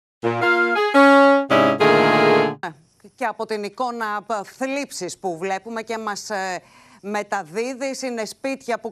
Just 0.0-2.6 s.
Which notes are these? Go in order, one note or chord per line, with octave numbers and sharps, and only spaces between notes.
A#2
A#3 F4 F5
G#4
C#4
G#2 C3 C#4 D4 E4 D#5
A#2 D3 D#3 A3 G#4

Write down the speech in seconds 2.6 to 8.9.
Ναι. Και από την εικόνα θλίψης που βλέπουμε και μας ε, μεταδίδει είναι σπίτια που